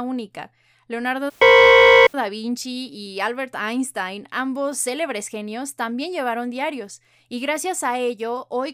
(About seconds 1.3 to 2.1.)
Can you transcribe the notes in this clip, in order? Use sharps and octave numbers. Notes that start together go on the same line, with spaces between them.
A#4 C5 B5 C#6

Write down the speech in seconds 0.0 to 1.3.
única. Leonardo